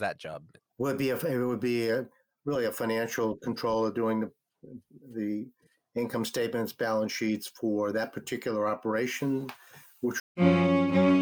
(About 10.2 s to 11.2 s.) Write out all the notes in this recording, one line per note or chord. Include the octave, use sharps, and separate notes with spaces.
F#2 F3 C#4
F#2 C#4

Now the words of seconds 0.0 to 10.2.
that job? would be a, it would be a, really a financial controller doing the the income statements, balance sheets for that particular operation, which